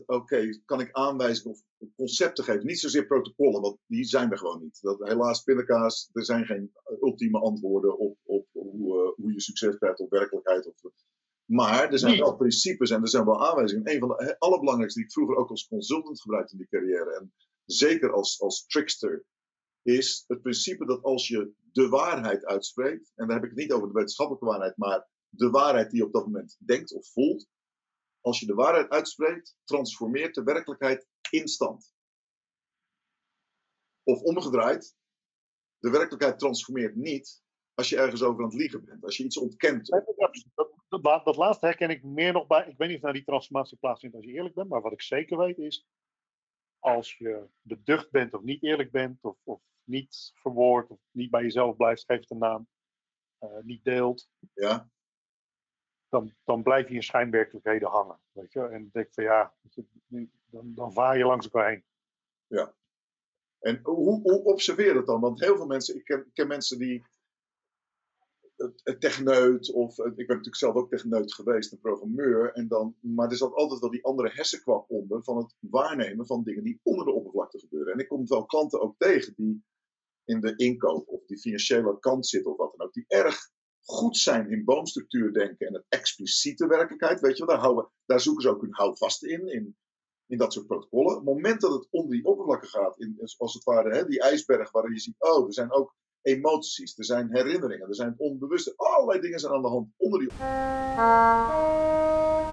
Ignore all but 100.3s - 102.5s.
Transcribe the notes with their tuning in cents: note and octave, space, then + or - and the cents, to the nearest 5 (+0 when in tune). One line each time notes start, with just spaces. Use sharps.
C4 +25
A#3 -30
D#4 +10